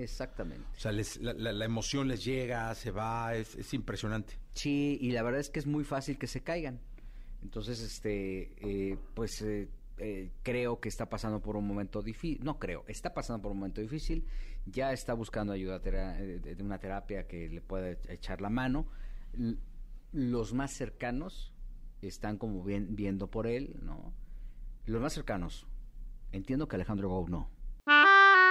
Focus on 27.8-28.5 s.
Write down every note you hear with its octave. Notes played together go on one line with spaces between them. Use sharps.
D4
G4
F#4